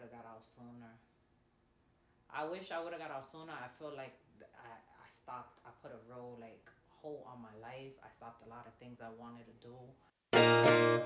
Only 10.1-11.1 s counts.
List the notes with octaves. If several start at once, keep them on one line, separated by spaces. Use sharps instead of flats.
A#2 A#3 D#4
A#2 A#3 D#4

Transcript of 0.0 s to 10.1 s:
have got out sooner. I wish I would have got out sooner. I feel like I, I stopped, I put a real like hole on my life. I stopped a lot of things I wanted to do.